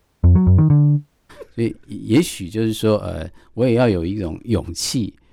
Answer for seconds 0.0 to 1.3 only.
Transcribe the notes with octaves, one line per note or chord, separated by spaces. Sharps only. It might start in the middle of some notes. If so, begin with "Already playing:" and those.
F2
F#3
F#2
D#3
D3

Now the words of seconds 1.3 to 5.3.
所以也许就是说，呃，我也要有一种勇气